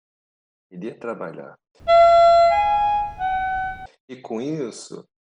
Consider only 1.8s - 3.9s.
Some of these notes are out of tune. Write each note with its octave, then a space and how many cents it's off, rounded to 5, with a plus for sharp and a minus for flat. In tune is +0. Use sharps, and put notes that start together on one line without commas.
F5 -45
G#5 -5
F#5 +35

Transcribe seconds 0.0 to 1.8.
Ele ia trabalhar.